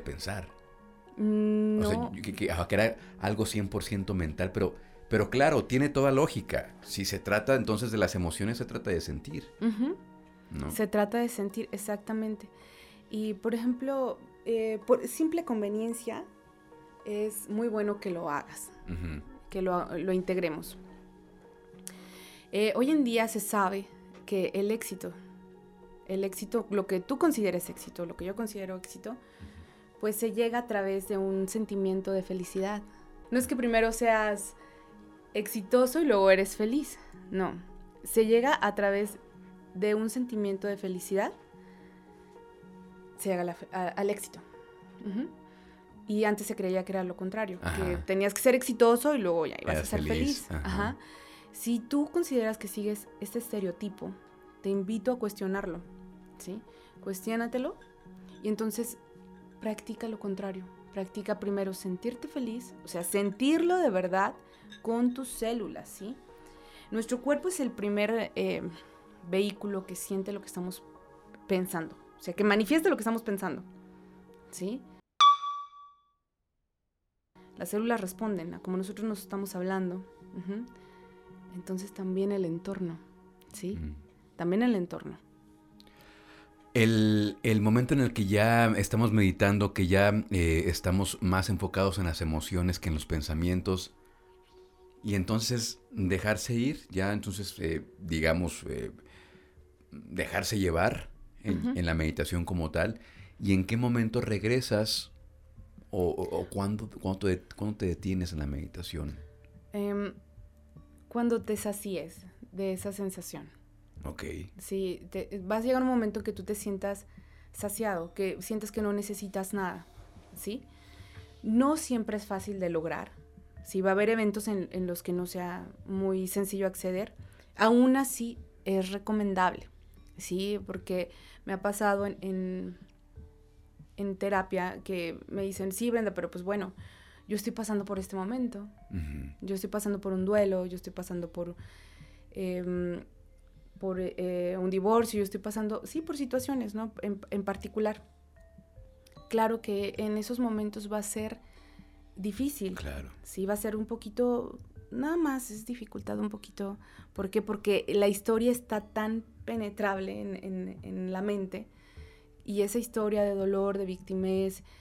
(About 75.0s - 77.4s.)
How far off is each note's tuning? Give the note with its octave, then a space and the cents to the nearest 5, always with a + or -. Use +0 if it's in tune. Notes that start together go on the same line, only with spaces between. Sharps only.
D6 -35